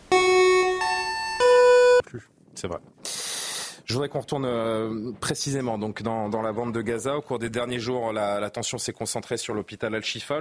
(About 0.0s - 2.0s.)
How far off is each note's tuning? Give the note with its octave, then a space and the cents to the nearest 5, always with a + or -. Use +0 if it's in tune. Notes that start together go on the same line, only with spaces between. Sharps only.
F#4 -5
A5 +20
B4 +0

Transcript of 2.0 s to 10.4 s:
plus. C'est vrai. Je voudrais qu'on retourne euh, précisément donc dans, la bande de Gaza. Au cours des derniers jours, la, tension s'est concentrée sur l'hôpital Al-Shifa,